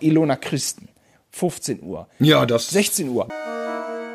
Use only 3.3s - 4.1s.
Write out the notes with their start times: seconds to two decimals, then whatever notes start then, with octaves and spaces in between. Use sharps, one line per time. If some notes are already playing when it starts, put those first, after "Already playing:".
Already playing: D#4 F#5
3.45 A#3
3.66 E4
3.86 A#3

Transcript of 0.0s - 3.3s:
Ilona Christen. 15 Uhr. Ja, das. 16 Uhr.